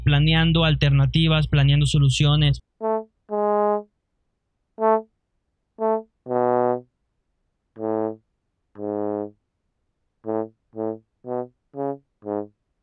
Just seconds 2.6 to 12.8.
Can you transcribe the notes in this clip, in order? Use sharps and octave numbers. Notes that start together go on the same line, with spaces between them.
A3
G#3
A3
A3
B2
A2
G#2
A2
A2
B2
C#3
G#2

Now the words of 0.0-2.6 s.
planeando alternativas, planeando soluciones,